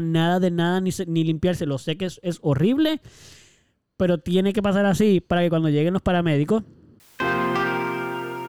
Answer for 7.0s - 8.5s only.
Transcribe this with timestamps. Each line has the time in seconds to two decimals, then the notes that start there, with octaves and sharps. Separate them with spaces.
7.20 C3 F3 A#3 F4 C5
7.56 G4
7.66 A#4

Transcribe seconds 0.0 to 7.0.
nada de nada, ni, ni limpiarse. Lo sé que es, horrible, pero tiene que pasar así para que cuando lleguen los paramédicos